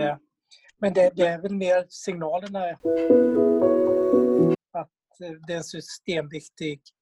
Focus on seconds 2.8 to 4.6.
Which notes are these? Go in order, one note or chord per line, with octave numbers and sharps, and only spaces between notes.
E4 B4
B3 B4
E4 G#4
F#4 C#5
C#5
B3
E3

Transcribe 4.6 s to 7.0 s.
att eh, det är en systemviktig